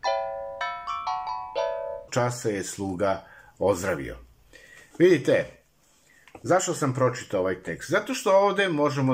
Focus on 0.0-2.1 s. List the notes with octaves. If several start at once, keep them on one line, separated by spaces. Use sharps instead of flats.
C#5 E5 G5 B5 A6
F5 B5 E6 G6 A6 C#7
C#6 D6 E6 D7
F#5 A5 B5 C#6
A5 B5
B4 C#5 D5 E5 A5 B5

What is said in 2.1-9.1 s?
časa je sluga ozdravio. Vidite, zašto sam pročitao ovaj tekst? Zato što ovde možemo